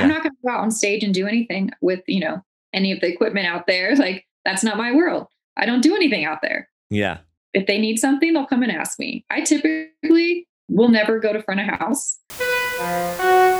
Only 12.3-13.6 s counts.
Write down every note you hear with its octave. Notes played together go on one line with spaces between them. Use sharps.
B4
F3
F#4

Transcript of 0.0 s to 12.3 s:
I'm not gonna go out on stage and do anything with, you know, any of the equipment out there. Like that's not my world. I don't do anything out there. Yeah. if they need something, they'll come and ask me. I typically will never go to front of house.